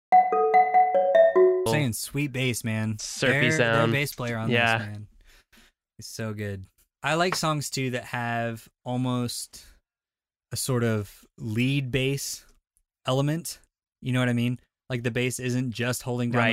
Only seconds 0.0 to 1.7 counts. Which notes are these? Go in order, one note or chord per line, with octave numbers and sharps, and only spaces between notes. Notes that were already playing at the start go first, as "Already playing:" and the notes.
F#5
A4
F#5
F#5
C#5
E5
F#4